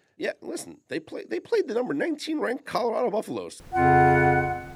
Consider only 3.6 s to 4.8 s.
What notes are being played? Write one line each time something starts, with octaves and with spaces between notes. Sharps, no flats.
F2 C#3 F4 F#5